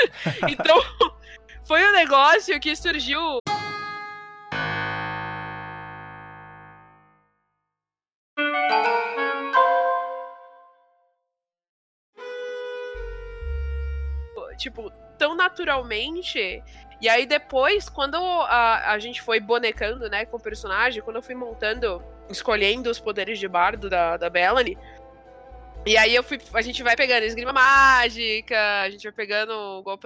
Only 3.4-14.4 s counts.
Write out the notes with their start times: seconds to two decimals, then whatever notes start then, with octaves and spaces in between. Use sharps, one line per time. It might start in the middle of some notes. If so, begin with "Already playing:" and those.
3.47 G#4
4.52 G#1 F#6
8.37 D4
8.54 F#5
8.70 A3 F5 G#5 A5
8.84 A#4 A#5 F#6 D#7
9.17 C#4
9.53 C5 F5 B5 C6 G6
12.14 G#4 B4
12.95 F#1 A#4
13.41 C#2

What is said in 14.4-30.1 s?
tipo, tão naturalmente. E aí depois, quando a, a gente foi bonecando, né, com o personagem, quando eu fui montando, escolhendo os poderes de bardo da, da Bellany, e aí eu fui, a gente vai pegando esgrima mágica, a gente vai pegando golpe